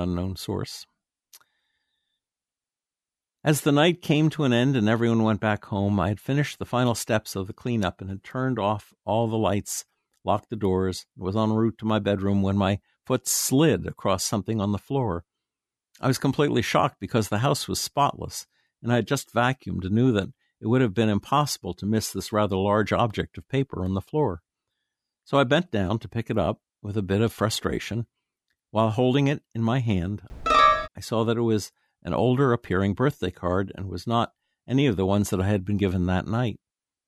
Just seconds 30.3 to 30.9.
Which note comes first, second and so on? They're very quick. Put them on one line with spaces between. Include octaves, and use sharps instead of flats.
E5 D#5 D6 C#5